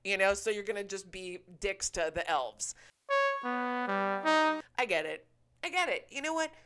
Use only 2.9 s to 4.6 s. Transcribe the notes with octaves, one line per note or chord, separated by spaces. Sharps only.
C#5
B3
G3
D#4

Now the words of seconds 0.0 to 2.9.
You know, so you're gonna just be dicks to the elves.